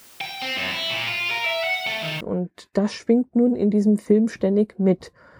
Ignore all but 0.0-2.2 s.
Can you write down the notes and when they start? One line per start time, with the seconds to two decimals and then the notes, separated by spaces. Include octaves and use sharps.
0.21 G5
0.42 C4
0.57 F#2
0.70 E4
0.90 A#2
1.07 F4
1.30 A#4
1.45 E5
1.63 F#5
1.86 A3
2.01 D#3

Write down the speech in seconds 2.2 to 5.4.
Und das schwingt nun in diesem Film ständig mit.